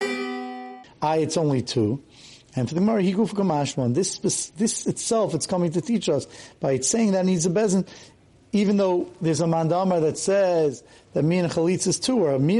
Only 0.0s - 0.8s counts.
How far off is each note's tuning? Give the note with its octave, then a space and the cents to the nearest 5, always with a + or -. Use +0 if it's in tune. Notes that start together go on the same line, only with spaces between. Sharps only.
B3 +30 G4 +0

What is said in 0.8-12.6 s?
I, it's only two. And for the Gemara, Higuf Gamashman, this, this itself, it's coming to teach us by it's saying that needs a bezin, even though there's a mandamar that says that me and chalitz is two, or me